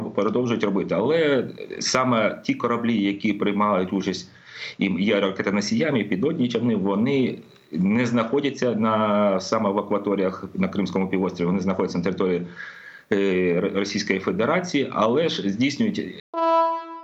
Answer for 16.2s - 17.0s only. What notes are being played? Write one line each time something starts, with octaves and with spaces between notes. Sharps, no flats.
E4